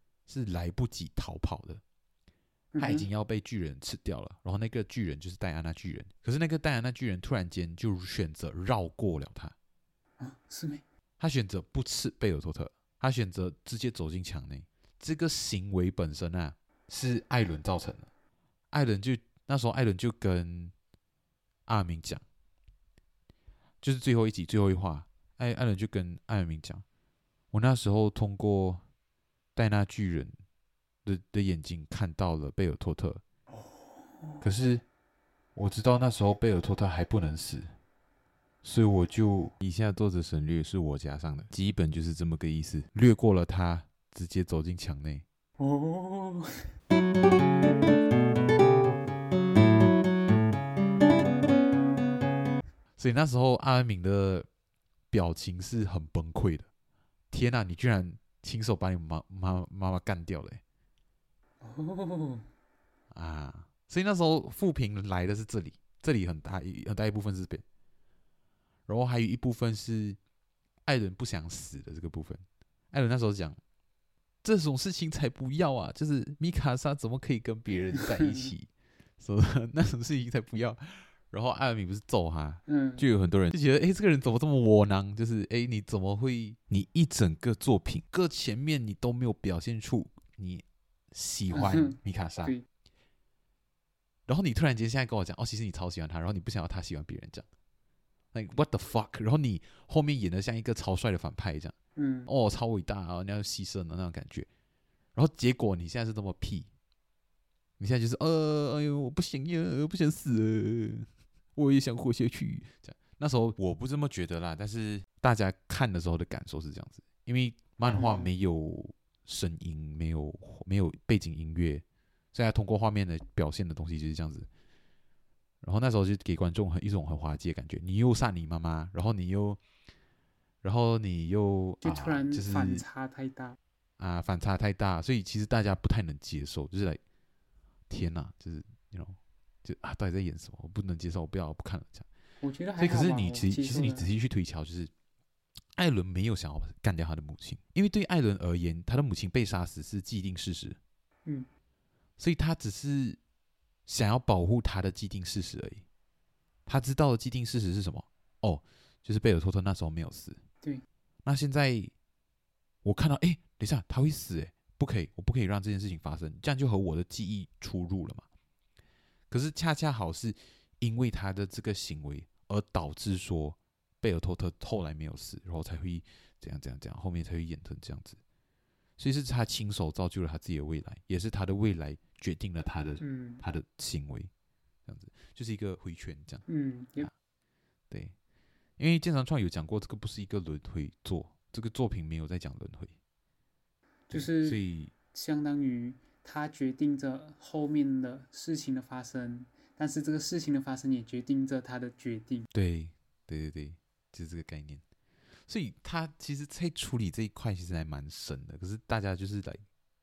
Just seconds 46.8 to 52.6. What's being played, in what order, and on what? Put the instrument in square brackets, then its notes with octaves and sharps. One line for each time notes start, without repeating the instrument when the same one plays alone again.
[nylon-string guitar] F#3 E4
F#3
G4
F#4
C#3
A3 D4
E4
A3 D4
B2
B2
A4
C#3 G4
C#3
C#3
F#3
A2 E4
F#3
F#3
A2
C#3
G3
C#3 D4
E4
D4
B3
D4
B3 C#4
C#3
B3
C#3
B3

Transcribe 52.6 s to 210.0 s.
所以那时候阿尔敏的表情是很崩溃的。天哪，你居然亲手把你妈妈妈妈干掉了！哦，啊，所以那时候富平来的是这里。这里很大一很大一部分是这边，然后还有一部分是艾伦不想死的这个部分。艾伦那时候讲这种事情才不要啊，就是米卡莎怎么可以跟别人在一起？说那种事情才不要。然后艾米不是揍他，嗯，就有很多人就觉得，哎，这个人怎么这么窝囊？就是，哎，你怎么会？你一整个作品各前面你都没有表现出你喜欢米卡莎。然后你突然间现在跟我讲，哦，其实你超喜欢他，然后你不想要他喜欢别人，这样，like what the fuck？然后你后面演的像一个超帅的反派，这样，嗯，哦，超伟大啊，你要牺牲的那种感觉。然后结果你现在是这么屁，你现在就是，呃，哎呦，我不行呀，我不想死，我也想活下去。这样，那时候我不这么觉得啦，但是大家看的时候的感受是这样子，因为漫画没有声音，没有没有背景音乐，所以通过画面的表现的东西就是这样子。然后那时候就给观众很一种很滑稽的感觉，你又杀你妈妈，然后你又，然后你又就突然就是反差太大啊，反差太大，所以其实大家不太能接受，就是来天哪，就是那种就啊，到底在演什么？我不能接受，我不要，我不看了这样。我觉得还所以可是你其实其实你仔细去推敲，就是艾伦没有想要干掉他的母亲，因为对艾伦而言，他的母亲被杀死是既定事实，嗯，所以他只是。想要保护他的既定事实而已。他知道的既定事实是什么？哦，就是贝尔托特那时候没有死。对。那现在我看到，哎，等一下，他会死，哎，不可以，我不可以让这件事情发生，这样就和我的记忆出入了嘛。可是恰恰好是因为他的这个行为，而导致说贝尔托特后来没有死，然后才会怎样怎样怎样，后面才会演成这样子。所以是他亲手造就了他自己的未来，也是他的未来。决定了他的、嗯、他的行为，这样子就是一个回圈，这样。嗯、啊，对，因为谏山创有讲过，这个不是一个轮回作，这个作品没有在讲轮回，就是所以相当于他决定着后面的事情的发生，但是这个事情的发生也决定着他的决定。对，对对对，就是这个概念。所以他其实在处理这一块其实还蛮深的，可是大家就是来。